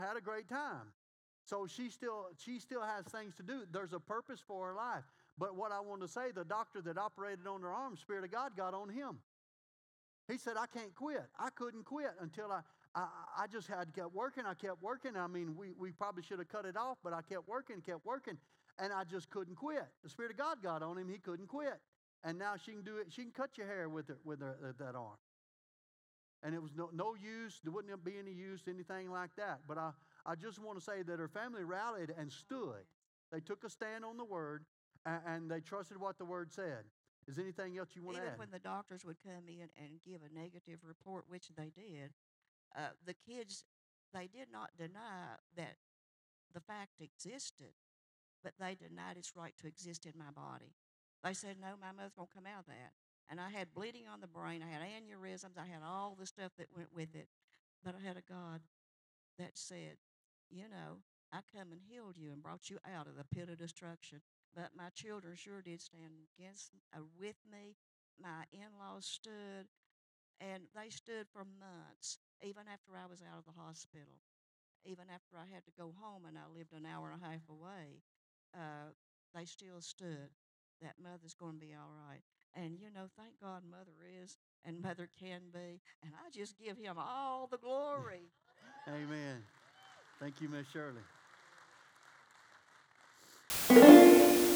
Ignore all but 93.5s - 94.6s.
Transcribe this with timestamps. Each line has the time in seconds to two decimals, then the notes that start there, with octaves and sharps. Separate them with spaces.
93.70 B3
93.76 A#4
93.82 D4
93.88 F4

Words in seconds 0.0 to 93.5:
Had a great time. So she still she still has things to do. There's a purpose for her life. But what I want to say, the doctor that operated on her arm, Spirit of God got on him. He said, I can't quit. I couldn't quit until I, I, I just had to kept working. I kept working. I mean, we, we probably should have cut it off, but I kept working, kept working, and I just couldn't quit. The Spirit of God got on him. He couldn't quit. And now she can do it. She can cut your hair with, her, with her, uh, that arm. And it was no, no use. There wouldn't be any use, anything like that. But I, I just want to say that her family rallied and stood. They took a stand on the word, and, and they trusted what the word said. Is anything else you want to add? Even when the doctors would come in and give a negative report, which they did, uh, the kids, they did not deny that the fact existed, but they denied its right to exist in my body. They said, no, my mother's going to come out of that. And I had bleeding on the brain. I had aneurysms. I had all the stuff that went with it. But I had a God that said, you know, I come and healed you and brought you out of the pit of destruction. But my children sure did stand against uh, with me. My in-laws stood, and they stood for months, even after I was out of the hospital, even after I had to go home and I lived an hour and a half away. Uh, they still stood. That mother's going to be all right. And you know, thank God, mother is and mother can be, and I just give him all the glory. Amen. Thank you, Miss Shirley.